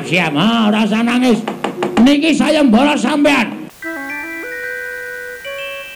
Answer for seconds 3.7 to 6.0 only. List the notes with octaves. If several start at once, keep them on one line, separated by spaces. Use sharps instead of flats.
E4 G6 B6
C#4
D4 B6 D7
E4
B4
A#6
G6 B6
C#5 D7 F#7
E7 G7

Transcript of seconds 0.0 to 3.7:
siap. Ah rasa nangis. Niki sayembara sampean.